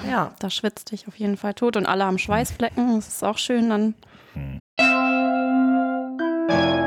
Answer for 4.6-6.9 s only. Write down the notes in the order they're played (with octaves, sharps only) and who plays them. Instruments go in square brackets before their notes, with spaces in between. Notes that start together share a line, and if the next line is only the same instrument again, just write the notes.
[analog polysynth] C4 [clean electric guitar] E5 [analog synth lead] F5
[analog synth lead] E4 [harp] G6
[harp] F1 A3 D5 [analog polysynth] F3 G#5 G#6